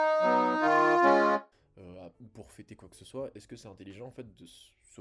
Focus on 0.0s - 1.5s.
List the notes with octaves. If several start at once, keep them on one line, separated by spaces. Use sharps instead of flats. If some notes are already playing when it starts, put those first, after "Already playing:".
Already playing: D#4
F#3 B3
D#3 F4
G#3 C#4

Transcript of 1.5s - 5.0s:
ou pour fêter quoi que ce soit, est-ce que c'est intelligent en fait de se